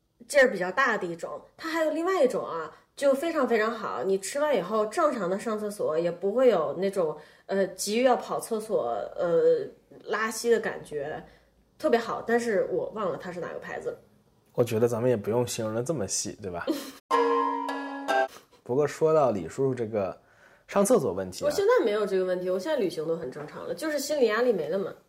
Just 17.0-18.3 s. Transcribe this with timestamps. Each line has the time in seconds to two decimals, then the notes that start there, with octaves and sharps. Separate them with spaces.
17.11 C#4 A#4 B5 C6
17.69 C#4
18.08 A3 G4 E5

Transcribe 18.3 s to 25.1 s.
不过说到李叔叔这个上厕所问题，我现在没有这个问题，我现在旅行都很正常了，就是心理压力没了嘛。